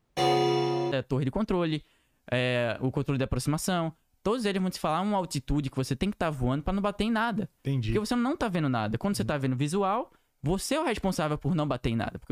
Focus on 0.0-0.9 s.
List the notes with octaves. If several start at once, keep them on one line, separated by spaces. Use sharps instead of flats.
C#3 F3 B3 G#4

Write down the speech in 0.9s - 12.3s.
é a torre de controle, é, o controle de aproximação, todos eles vão te falar uma altitude que você tem que estar voando pra não bater em nada. Entendi. Porque você não tá vendo nada. Quando você tá vendo visual, você é o responsável por não bater em nada, porque